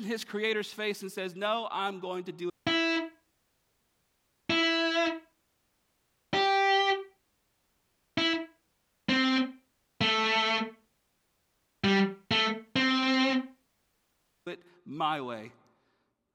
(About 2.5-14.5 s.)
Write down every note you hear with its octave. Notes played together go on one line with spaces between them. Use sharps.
E4
E4
G4
E4
C4
A3
G3
A3
C4